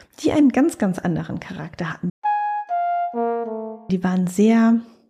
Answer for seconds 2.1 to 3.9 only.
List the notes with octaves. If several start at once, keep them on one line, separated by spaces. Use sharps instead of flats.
G#5
F5
A#3
A3